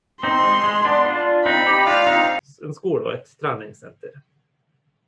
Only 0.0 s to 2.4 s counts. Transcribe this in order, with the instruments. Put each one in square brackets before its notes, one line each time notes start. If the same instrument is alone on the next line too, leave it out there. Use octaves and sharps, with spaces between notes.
[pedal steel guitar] C4 D#4 [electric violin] C6
[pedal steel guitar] G#3
G#3
B3 D4
D4 F4
[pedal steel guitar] C4 D#4 [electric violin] B5
[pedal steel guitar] D#4 G4
[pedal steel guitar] D4 F4 [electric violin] F5
[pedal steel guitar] C4 D#4